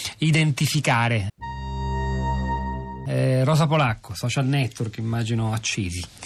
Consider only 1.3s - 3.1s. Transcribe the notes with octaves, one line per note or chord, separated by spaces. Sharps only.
C2 A#5